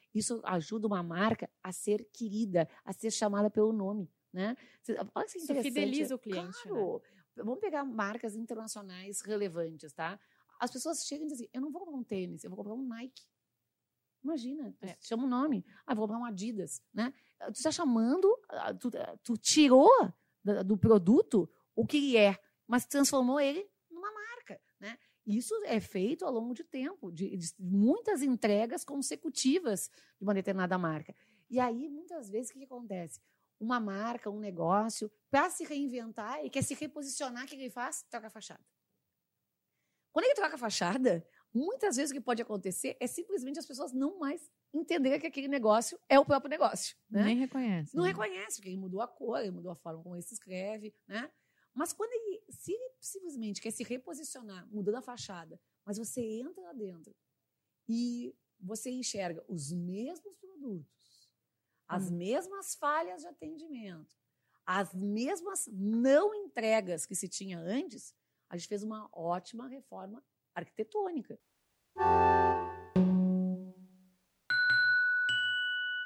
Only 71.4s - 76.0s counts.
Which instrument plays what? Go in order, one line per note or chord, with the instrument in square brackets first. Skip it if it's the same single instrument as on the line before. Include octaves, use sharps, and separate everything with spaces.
[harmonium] F2 F#4 G4 [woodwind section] A5
[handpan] F#3
[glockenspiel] F#6
F#6
F#7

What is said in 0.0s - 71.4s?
Isso ajuda uma marca a ser querida, a ser chamada pelo nome. Né? Olha que Isso fideliza o cliente. Claro. Né? Vamos pegar marcas internacionais relevantes, tá? As pessoas chegam e dizem assim, eu não vou comprar um tênis, eu vou comprar um Nike. Imagina, É. chama um nome. Ah, vou comprar um Adidas, né? Tu está chamando, tu, tu tirou do, produto o que é, mas transformou ele numa marca, né? Isso é feito ao longo de tempo, de, de, muitas entregas consecutivas de uma determinada marca. E aí, muitas vezes, o que, que acontece? Uma marca, um negócio, para se reinventar e quer se reposicionar, o que ele faz? Troca a fachada. Quando ele troca a fachada, muitas vezes o que pode acontecer é simplesmente as pessoas não mais entenderem que aquele negócio é o próprio negócio. Né? Nem reconhece. Não né? reconhece, porque ele mudou a cor, ele mudou a forma como ele se escreve, né? Mas quando ele, se ele simplesmente quer se reposicionar, mudando a fachada, mas você entra lá dentro e você enxerga os mesmos produtos, as hum. mesmas falhas de atendimento, as mesmas não entregas que se tinha antes, a gente fez uma ótima reforma arquitetônica.